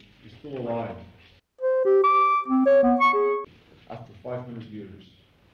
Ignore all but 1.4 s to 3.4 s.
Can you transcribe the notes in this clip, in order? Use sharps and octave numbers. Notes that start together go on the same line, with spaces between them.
C5
G4
D6
C4
C#5
B3
C#6
G#4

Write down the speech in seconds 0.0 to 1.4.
is still alive